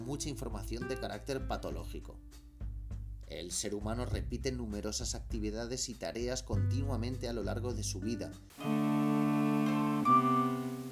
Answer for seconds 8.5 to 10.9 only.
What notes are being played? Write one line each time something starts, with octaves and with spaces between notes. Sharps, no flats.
D3 A3 D#5
A4 C5
C3 B3 D6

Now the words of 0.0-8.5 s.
mucha información de carácter patológico. El ser humano repite numerosas actividades y tareas continuamente a lo largo de su vida